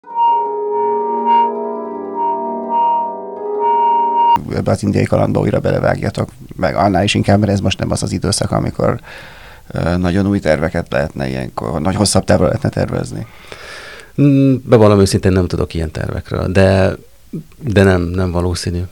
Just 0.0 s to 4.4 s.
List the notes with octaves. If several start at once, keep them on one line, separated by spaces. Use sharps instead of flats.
B4
G3 A#4
C#3
C#3 G#4
A#3
G3 G4
A#2 G4
G#4
A#2 A#4
G#4
A#3
E4
G3 E4
G4
G2 E4
G4
G2 E4
A#3 G4
E4
A#3
B2
A#3 G4
B2
G3
G#2
G#2 G#4
G4
A#3 C#4
G3 D#4
G2
G2 D#4
A#4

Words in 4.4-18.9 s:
ebbe az indiai kalandba újra belevágjatok, meg annál is inkább, mert ez most nem az az időszak, amikor nagyon új terveket lehetne ilyenkor, nagy hosszabb távra lehetne tervezni. Mm, bevallom őszintén nem tudok ilyen tervekről, de de nem, nem valószínű.